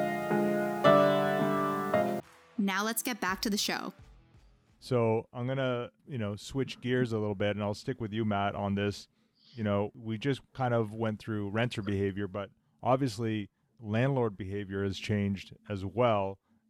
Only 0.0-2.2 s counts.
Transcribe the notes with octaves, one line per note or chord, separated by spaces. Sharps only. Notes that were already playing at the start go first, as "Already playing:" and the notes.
Already playing: D3 F3 G#3 D#5 F5
D3 F3 G#3
D3 G3 D5 E5
D3 G3
C3 F3 G#3 D#5 F5